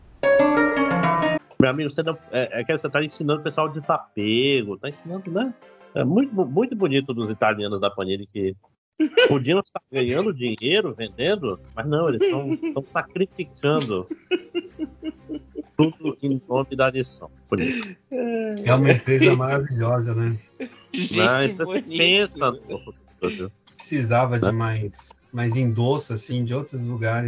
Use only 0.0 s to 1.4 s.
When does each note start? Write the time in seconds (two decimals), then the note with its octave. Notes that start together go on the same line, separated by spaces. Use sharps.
0.23 C#5
0.39 D4
0.57 A#4
0.76 C#4
0.91 F3
1.03 E3
1.22 D#4